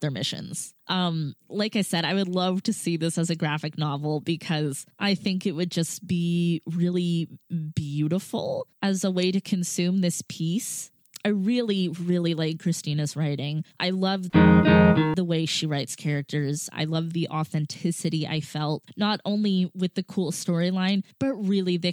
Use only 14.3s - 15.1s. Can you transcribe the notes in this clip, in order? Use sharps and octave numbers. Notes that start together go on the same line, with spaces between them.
F2 D#3 G#3 D#4
F2 D#3 G#3 D#4
D#3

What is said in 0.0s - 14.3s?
their missions um like i said i would love to see this as a graphic novel because i think it would just be really beautiful as a way to consume this piece I really, really like Christina's writing. I love